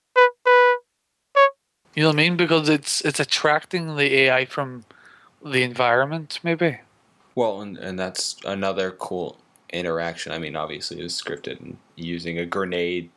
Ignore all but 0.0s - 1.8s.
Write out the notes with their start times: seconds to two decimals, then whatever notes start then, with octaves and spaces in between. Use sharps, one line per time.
0.16 B4
0.46 B4
1.36 C#5